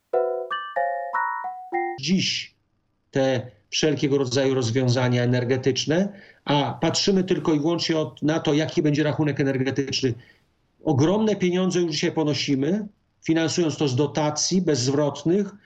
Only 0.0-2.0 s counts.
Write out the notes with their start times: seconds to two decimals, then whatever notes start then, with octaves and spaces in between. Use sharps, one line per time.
0.13 F#4 B4 C5 E5 F#5
0.51 D6 G6 A6 F#7
0.76 C5 C#5 F5 G#5 A6 A#6
1.13 A#5 B5 C#6 E6 F#6 A#6
1.44 F#5
1.72 F4 F#5 G5 A#6 C7